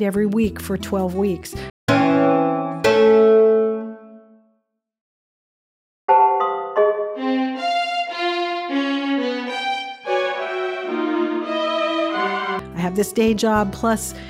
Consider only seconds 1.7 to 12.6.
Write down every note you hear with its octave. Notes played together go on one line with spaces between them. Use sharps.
E3 C4 C#4
A3 C#4 A4
G4 B4 C5 F#5 A5
B4 F5 C6 D#6
G#4 D#5 C6
C4
F5
F4
C#4
B3
G5
F#4 B4 C#5 D5 G#5
F#4 E5 G5
A#3 D#4 F4
E4 D#5 E5
G3 G4 F#5 C6